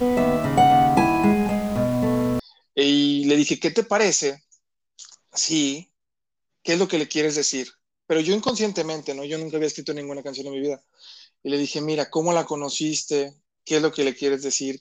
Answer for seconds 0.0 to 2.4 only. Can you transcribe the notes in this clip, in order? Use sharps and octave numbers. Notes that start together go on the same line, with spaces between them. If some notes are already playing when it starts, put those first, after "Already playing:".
Already playing: B3
D#2 E5
C#3
F#5
D#2
E4 G#5
G#3
G#3
B2
A3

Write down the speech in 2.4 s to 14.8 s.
Y le dije, ¿qué te parece? Sí, ¿qué es lo que le quieres decir? Pero yo inconscientemente, ¿no? Yo nunca había escrito ninguna canción en mi vida. Y le dije, mira, ¿cómo la conociste? ¿Qué es lo que le quieres decir?